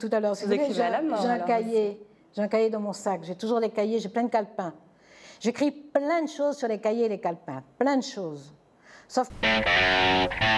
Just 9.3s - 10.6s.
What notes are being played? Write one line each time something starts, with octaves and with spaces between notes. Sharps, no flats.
A2
F2
F#2
A2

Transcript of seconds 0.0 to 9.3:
tout à l'heure. vous, écrivez à la main J'ai un cahier. J'ai un cahier dans mon sac. J'ai toujours des cahiers. J'ai plein de calepins. J'écris plein de choses sur les cahiers et les calepins, plein de choses. Sauf